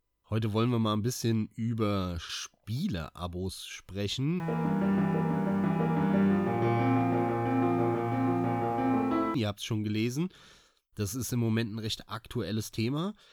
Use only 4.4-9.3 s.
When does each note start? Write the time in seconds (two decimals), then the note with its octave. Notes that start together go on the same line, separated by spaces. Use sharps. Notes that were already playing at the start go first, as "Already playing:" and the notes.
Already playing: E3
4.48 A#3
4.65 G2
4.81 G3
4.98 E3
5.14 A#3
5.30 G2
5.46 G3
5.64 E3
5.80 A#3
5.97 G2
6.13 G3
6.30 F3
6.46 A#2
6.62 A#2
6.79 C4
6.96 F3
7.12 A#2
7.29 A#2
7.45 C4
7.62 F3
7.78 A#2
7.95 A#2
8.12 C4
8.27 F3
8.44 A#2
8.61 A#2
8.78 C4
8.94 A3
9.11 E4